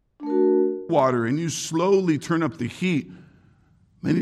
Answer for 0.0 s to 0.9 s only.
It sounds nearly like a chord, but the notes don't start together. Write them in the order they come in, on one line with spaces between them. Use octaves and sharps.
D4 A3 A#4 F#4